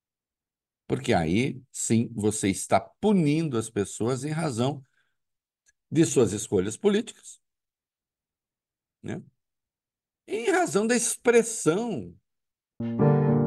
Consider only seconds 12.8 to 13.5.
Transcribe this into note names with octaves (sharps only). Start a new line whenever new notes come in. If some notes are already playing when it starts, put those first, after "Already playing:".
Already playing: A#2
D3 G3 A#3 D4
A#2